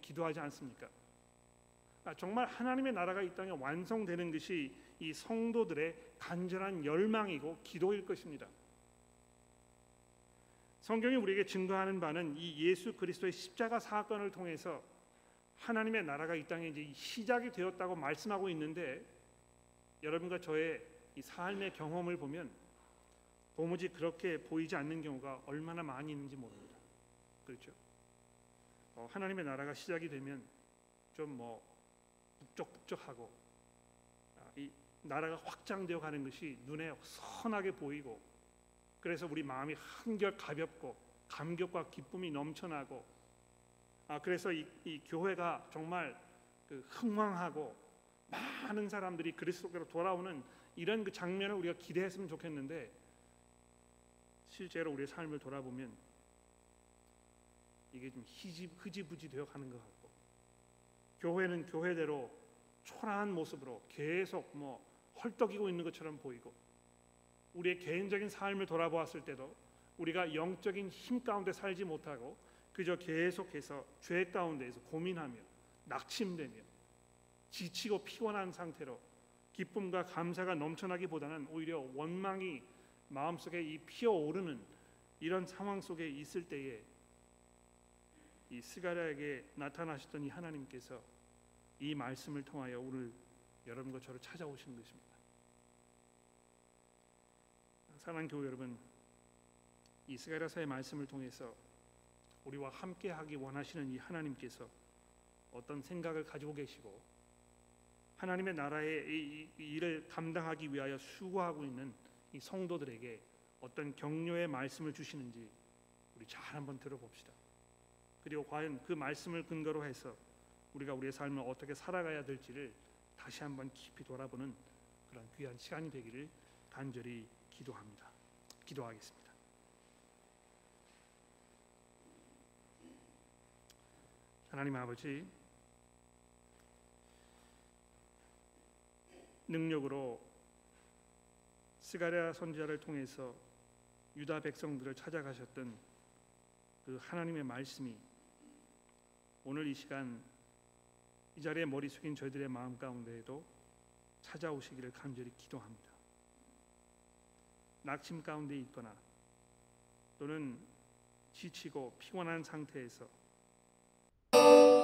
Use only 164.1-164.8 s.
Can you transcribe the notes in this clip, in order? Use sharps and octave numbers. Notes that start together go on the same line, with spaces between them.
B3 D4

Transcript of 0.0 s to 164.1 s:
기도하지 않습니까? 아, 정말 하나님의 나라가 이 땅에 완성되는 것이 이 성도들의 간절한 열망이고 기도일 것입니다. 성경이 우리에게 증거하는 바는 이 예수 그리스도의 십자가 사건을 통해서 하나님의 나라가 이 땅에 이제 시작이 되었다고 말씀하고 있는데 여러분과 저의 이 삶의 경험을 보면 도무지 그렇게 보이지 않는 경우가 얼마나 많이 있는지 모릅니다. 그렇죠? 어, 하나님의 나라가 시작이 되면 좀뭐 북적북적하고 아, 이 나라가 확장되어 가는 것이 눈에 선하게 보이고 그래서 우리 마음이 한결 가볍고 감격과 기쁨이 넘쳐나고 아 그래서 이, 이 교회가 정말 그 흥왕하고 많은 사람들이 그리스도께로 돌아오는 이런 그 장면을 우리가 기대했으면 좋겠는데 실제로 우리의 삶을 돌아보면 이게 좀 희지, 흐지부지 되어 가는 것 같고 교회는 교회대로 초라한 모습으로 계속 뭐 헐떡이고 있는 것처럼 보이고 우리의 개인적인 삶을 돌아보았을 때도 우리가 영적인 힘 가운데 살지 못하고 그저 계속해서 죄 가운데에서 고민하며 낙심되며 지치고 피곤한 상태로 기쁨과 감사가 넘쳐나기보다는 오히려 원망이 마음속에 이 피어오르는 이런 상황 속에 있을 때에 이 스가랴에게 나타나셨던 이 하나님께서 이 말씀을 통하여 오늘 여러분과 저를 찾아오시는 것입니다. 사랑하는 교회 여러분, 이 스가랴서의 말씀을 통해서 우리와 함께 하기 원하시는 이 하나님께서 어떤 생각을 가지고 계시고 하나님의 나라의 이, 이 일을 감당하기 위하여 수고하고 있는 이 성도들에게 어떤 격려의 말씀을 주시는지 우리 잘 한번 들어봅시다. 그리고 과연 그 말씀을 근거로 해서 우리가 우리의 삶을 어떻게 살아가야 될지를 다시 한번 깊이 돌아보는 그런 귀한 시간이 되기를 간절히 기도합니다. 기도하겠습니다. 하나님 아버지 능력으로 스가랴 선지자를 통해서 유다 백성들을 찾아가셨던 그 하나님의 말씀이 오늘 이 시간 이 자리에 머리 숙인 저희들의 마음 가운데에도 찾아오시기를 간절히 기도합니다. 낙심 가운데 있거나 또는 지치고 피곤한 상태에서